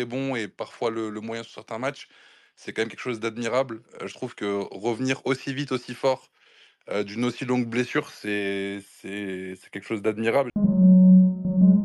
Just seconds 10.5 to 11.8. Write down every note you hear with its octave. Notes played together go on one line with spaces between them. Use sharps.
G#3
F#3
F#3
G#3